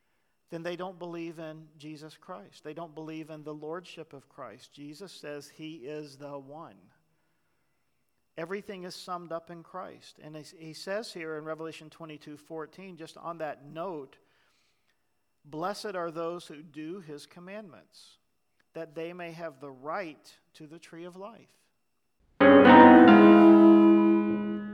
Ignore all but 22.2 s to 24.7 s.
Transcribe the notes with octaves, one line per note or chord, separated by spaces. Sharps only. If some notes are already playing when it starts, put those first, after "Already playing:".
G2 C4 C#4 G#4
B3 C4 D#4 E4
G#3 F5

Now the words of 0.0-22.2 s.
then they don't believe in Jesus Christ. They don't believe in the lordship of Christ. Jesus says he is the one. Everything is summed up in Christ. And he says here in Revelation 22 14, just on that note, blessed are those who do his commandments, that they may have the right to the tree of life.